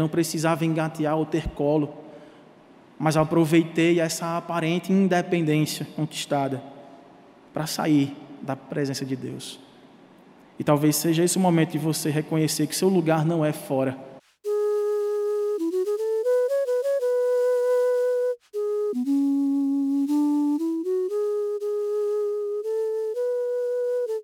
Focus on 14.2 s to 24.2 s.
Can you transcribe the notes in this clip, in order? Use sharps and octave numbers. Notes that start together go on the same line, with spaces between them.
G#4
E4
F#4
G#4
A4
B4
C#5
B4
C#5
B4
G#4
B3
C#4
D4
E4
F#4
G#4
G#4
A4
B4
A4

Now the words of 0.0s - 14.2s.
não precisava engatear ou ter colo, mas aproveitei essa aparente independência conquistada para sair da presença de Deus. E talvez seja esse o momento de você reconhecer que seu lugar não é fora,